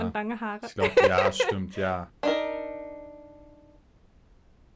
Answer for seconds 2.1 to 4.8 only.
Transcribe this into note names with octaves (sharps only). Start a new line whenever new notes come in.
D4 D#4 A#4